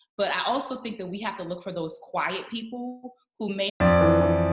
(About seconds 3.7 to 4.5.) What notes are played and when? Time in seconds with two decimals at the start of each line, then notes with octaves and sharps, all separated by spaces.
3.80 F2 D5
4.01 E3
4.21 E3